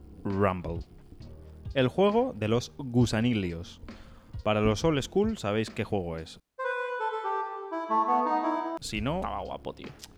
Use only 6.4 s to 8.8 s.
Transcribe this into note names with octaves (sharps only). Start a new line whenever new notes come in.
C5
B4
A4
A4
G4
E4
A3
B3
D#4
E4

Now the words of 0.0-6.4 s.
Rumble. El juego de los gusanilios. Para los old school sabéis qué juego es.